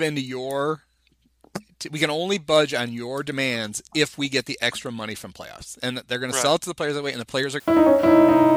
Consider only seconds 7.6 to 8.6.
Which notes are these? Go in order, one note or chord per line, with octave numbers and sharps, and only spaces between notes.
E4
D#4
C#4
E4
D#4
D#4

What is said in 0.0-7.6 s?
into your, we can only budge on your demands if we get the extra money from playoffs, and they're going to sell it to the players that way, and the players are